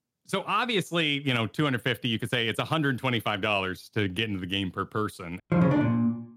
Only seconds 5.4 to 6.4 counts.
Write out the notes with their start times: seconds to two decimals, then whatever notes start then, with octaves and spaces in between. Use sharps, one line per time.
5.52 F3
5.61 C#3
5.71 D4
5.81 A#2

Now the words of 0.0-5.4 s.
So obviously, you know, 250, you could say it's $125 to get into the game per person.